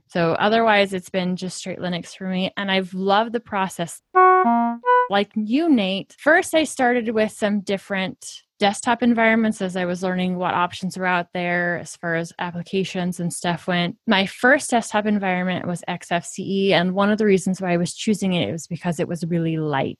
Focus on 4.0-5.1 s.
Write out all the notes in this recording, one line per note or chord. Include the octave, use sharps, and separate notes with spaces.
F#4
A#3
B4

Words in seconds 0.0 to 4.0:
So otherwise it's been just straight Linux for me and I've loved the process.